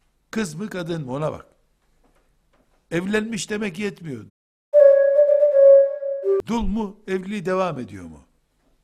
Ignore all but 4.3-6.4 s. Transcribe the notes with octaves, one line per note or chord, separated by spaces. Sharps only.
D5
C#5
D5
D5
D5
C#5
G4